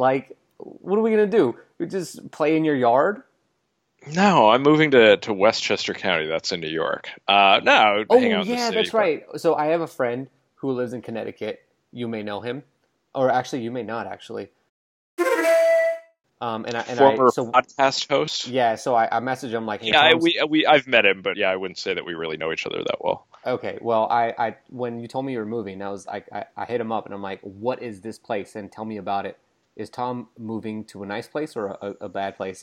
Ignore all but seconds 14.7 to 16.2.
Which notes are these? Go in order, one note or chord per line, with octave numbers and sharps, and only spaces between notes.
F4
C5
A#4
E4
E5